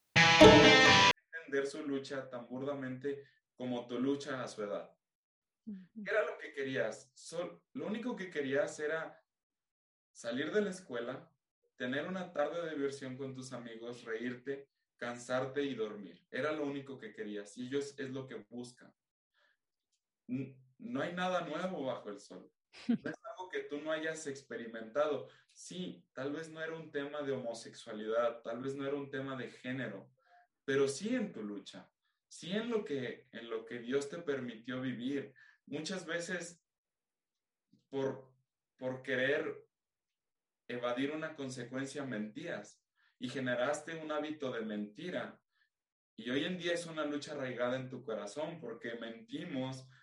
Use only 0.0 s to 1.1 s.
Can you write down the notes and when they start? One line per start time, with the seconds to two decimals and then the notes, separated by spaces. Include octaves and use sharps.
0.16 E3
0.41 D#4 A4
0.63 C4
0.85 B4 D5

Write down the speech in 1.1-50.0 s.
Entender su lucha tan burdamente como tu lucha a su edad. ¿Qué era lo que querías? Sol- lo único que querías era salir de la escuela, tener una tarde de diversión con tus amigos, reírte, cansarte y dormir. Era lo único que querías y ellos es lo que buscan. No hay nada nuevo bajo el sol. No es algo que tú no hayas experimentado. Sí, tal vez no era un tema de homosexualidad, tal vez no era un tema de género, pero sí en tu lucha, sí en lo que, en lo que Dios te permitió vivir. Muchas veces por, por querer evadir una consecuencia mentías y generaste un hábito de mentira. Y hoy en día es una lucha arraigada en tu corazón porque mentimos